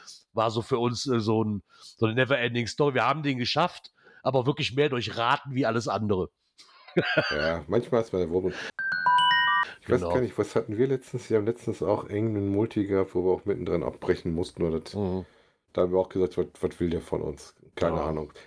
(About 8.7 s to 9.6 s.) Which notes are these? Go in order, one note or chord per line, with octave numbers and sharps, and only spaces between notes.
G6
F#6
B5
F#7
A#6
D6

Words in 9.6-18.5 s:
Ich weiß Genau. gar nicht, was hatten wir letztens? Wir haben letztens auch irgendeinen Multi gehabt, wo wir auch mittendrin abbrechen mussten. Oder das, Da haben wir auch gesagt, was, was will der von uns? Keine Ja. Ahnung.